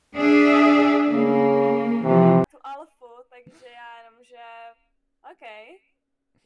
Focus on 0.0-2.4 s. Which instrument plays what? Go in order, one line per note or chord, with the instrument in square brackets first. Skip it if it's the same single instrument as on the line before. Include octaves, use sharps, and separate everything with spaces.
[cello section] D4 G#4 E5
[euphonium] C#3 [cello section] A#3
[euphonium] C3 [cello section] E3 F3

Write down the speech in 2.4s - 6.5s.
tu alfu, takže já jenom, že OK,